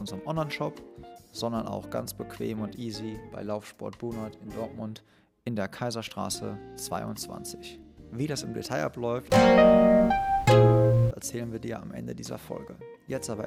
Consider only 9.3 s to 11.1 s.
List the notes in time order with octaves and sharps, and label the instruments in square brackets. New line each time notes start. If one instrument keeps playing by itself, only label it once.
[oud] F#3 G3 A#3 [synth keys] C5
[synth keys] D#5
G5
[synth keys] A#2 C5 [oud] E4 G#4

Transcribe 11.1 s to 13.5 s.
erzählen wir dir am Ende dieser Folge. Jetzt aber